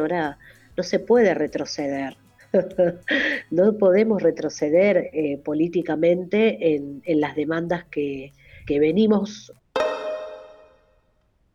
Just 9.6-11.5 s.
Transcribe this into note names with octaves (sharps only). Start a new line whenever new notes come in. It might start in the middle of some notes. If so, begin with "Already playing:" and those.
C5 D#5